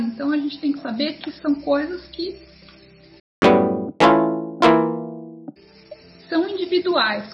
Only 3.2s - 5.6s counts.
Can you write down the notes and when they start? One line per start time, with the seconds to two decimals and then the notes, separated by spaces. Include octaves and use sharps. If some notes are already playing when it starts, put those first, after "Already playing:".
3.42 F#2 A2 G3 B3
4.00 E3 A3 C#4 E4 F4
4.62 E3 A#3 E4 F4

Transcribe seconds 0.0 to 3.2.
Então a gente tem que saber que são coisas que